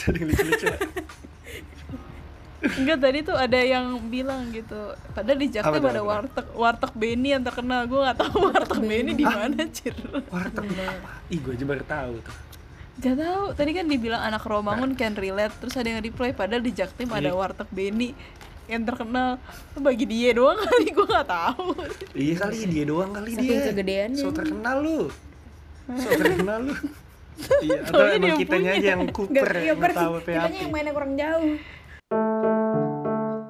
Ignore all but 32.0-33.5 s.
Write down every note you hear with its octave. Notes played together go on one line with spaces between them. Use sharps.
A3
A3
D3
A3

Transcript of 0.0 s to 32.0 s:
ada yang lucu-lucu? Enggak tadi tuh ada yang bilang gitu. Padahal di tuh, ada apa warteg warteg Beni yang terkenal. Gue nggak tahu warteg Beni di mana cir. Warteg apa? Ih gue aja baru tahu tuh. Gak tahu. Tadi kan dibilang anak Romangun can relate. Terus ada yang reply padahal di Jaktim ada Iya. warteg Beni yang terkenal. Bagi dia doang kali gue nggak tahu. Iya kali dia doang kali Saking dia. kegedeannya. So terkenal lu. So terkenal lu. iya, atau emang dia kitanya punya. aja yang kuper iya, yang tahu kitanya PHP. yang mainnya kurang jauh